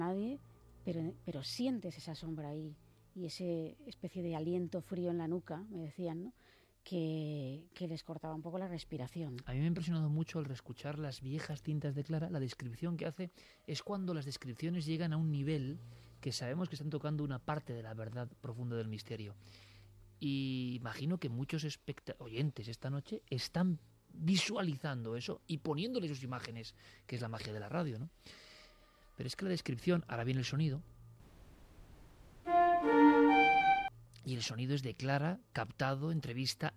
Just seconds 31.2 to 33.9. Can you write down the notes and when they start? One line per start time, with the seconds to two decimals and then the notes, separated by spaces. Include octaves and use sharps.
32.46 F4
32.80 D4 A#4
33.29 G5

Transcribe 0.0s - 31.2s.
nadie, pero, pero sientes esa sombra ahí y ese especie de aliento frío en la nuca, me decían, ¿no? Que, que, les cortaba un poco la respiración. A mí me ha impresionado mucho al reescuchar las viejas tintas de Clara, la descripción que hace es cuando las descripciones llegan a un nivel que sabemos que están tocando una parte de la verdad profunda del misterio. Y imagino que muchos oyentes esta noche están visualizando eso y poniéndole sus imágenes, que es la magia de la radio, ¿no? Pero es que la descripción, ahora viene el sonido,